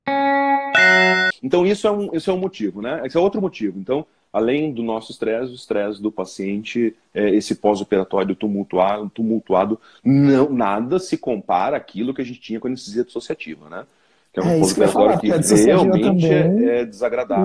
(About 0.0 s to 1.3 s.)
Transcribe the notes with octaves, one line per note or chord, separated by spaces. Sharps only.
C#4
F#3 E5 F#6 A#6 C7